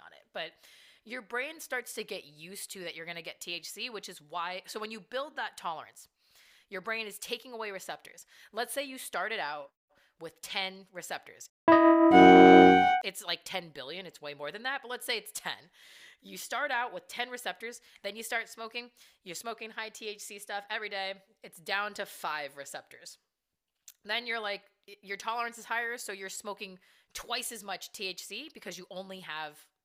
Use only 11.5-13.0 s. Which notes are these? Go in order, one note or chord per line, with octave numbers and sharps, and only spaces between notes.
E4 D#5
F#2 F#5 G5